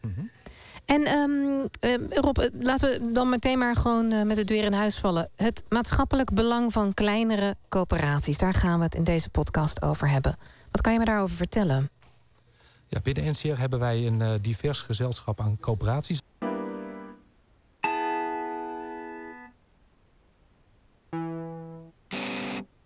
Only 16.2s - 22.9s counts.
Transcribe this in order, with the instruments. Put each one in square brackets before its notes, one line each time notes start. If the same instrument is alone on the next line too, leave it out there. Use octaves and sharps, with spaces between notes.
[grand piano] G3 A#3 B3 D4 E4
[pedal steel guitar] B3 A5 [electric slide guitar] E4 G#4
[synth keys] E3
[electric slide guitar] G3 B3 C#4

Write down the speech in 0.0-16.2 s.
Mm -hmm. En um, uh, Rob, laten we dan meteen maar gewoon uh, met de deur in huis vallen. Het maatschappelijk belang van kleinere coöperaties. Daar gaan we het in deze podcast over hebben. Wat kan je me daarover vertellen? Ja, binnen NCR hebben wij een uh, divers gezelschap aan coöperaties...